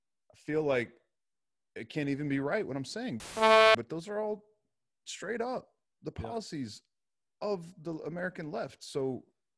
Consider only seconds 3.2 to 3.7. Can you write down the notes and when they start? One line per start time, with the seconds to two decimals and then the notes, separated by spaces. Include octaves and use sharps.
3.38 A3